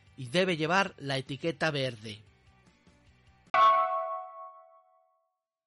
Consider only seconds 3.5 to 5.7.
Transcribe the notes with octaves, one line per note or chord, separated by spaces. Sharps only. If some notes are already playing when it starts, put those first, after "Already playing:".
E5 F#5 C#6